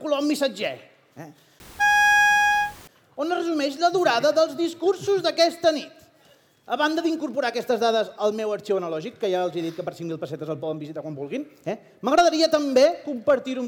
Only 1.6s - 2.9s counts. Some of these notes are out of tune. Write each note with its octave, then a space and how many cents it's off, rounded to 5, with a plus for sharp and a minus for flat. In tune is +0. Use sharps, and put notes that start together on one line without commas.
G#5 -10